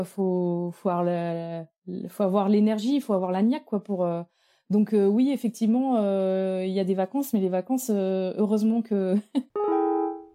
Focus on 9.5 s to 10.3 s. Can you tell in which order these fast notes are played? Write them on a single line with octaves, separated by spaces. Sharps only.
G#4 G#5 A4 E4 G5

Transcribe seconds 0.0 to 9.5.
Faut faut avoir faut avoir l'énergie faut avoir la niaque quoi pour euh, donc oui effectivement il y a des vacances mais les vacances heureusement que